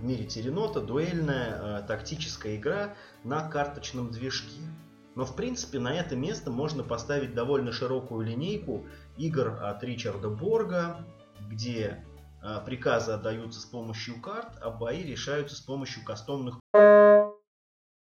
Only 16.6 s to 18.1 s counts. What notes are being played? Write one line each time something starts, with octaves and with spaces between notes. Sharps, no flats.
G#3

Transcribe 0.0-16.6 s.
мире Теренота дуэльная тактическая игра на карточном движке. Но в принципе на это место можно поставить довольно широкую линейку игр от Ричарда Борга, где приказы отдаются с помощью карт, а бои решаются с помощью кастомных